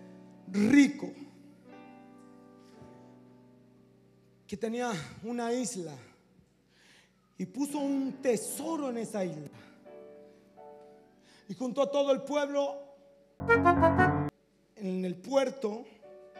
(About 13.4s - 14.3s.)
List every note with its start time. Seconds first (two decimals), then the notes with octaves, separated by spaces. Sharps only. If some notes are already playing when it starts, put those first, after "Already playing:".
Already playing: F#1
13.49 A#4
13.55 F#2
13.65 F4
13.76 F#1
13.82 E4
13.98 D3 F#4